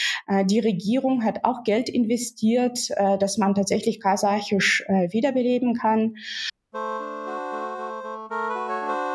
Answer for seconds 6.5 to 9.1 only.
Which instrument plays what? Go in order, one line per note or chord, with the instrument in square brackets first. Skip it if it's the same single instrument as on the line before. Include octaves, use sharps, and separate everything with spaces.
[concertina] A3 C5
D4
F#4
A3
A3
A3
A3 A#4
B4
F#4
C#5
D4
C5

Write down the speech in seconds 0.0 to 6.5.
Äh, die Regierung hat auch Geld investiert, äh, dass man tatsächlich Kasachisch äh, wiederbeleben kann.